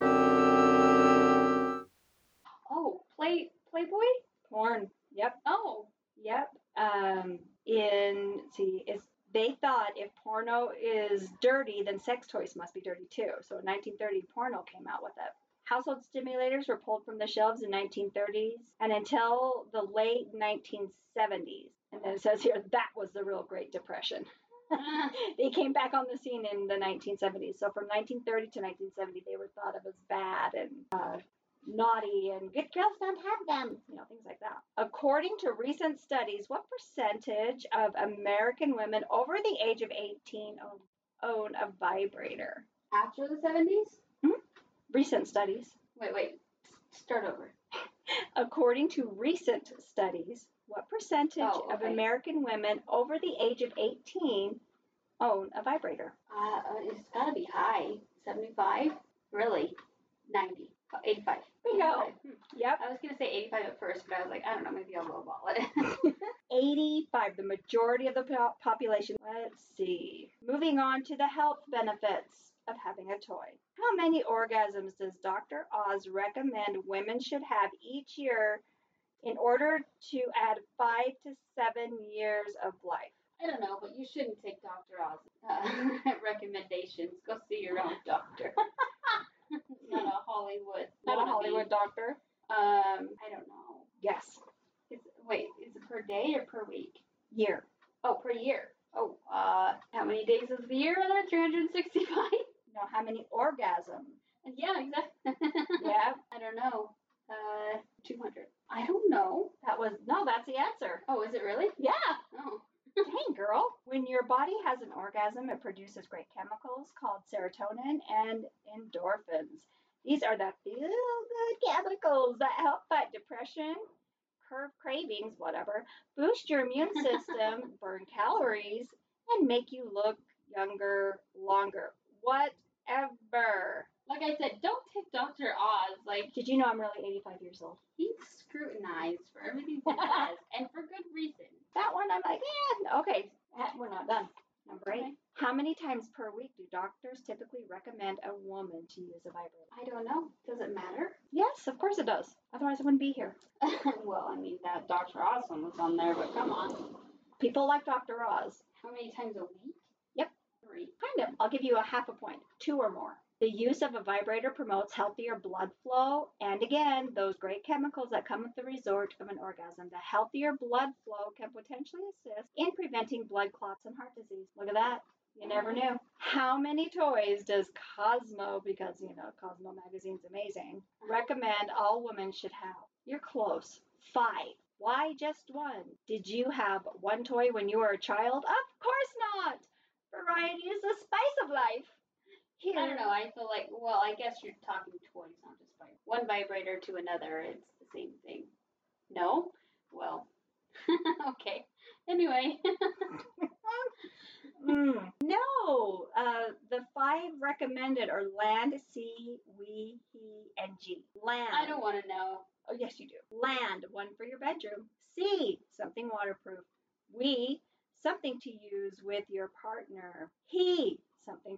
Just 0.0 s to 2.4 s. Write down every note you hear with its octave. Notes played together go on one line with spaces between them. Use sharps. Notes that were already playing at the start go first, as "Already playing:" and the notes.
F#2 D3 C4 G4 E6